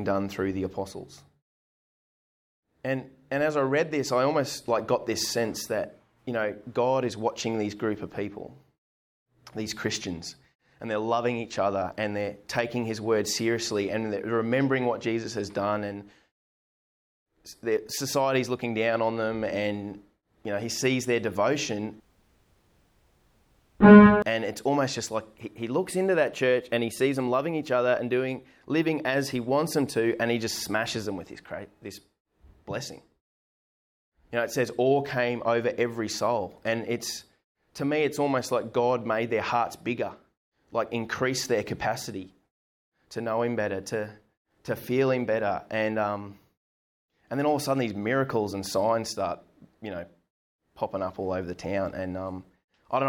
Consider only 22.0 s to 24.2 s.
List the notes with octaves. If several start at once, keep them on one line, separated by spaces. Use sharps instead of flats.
G#3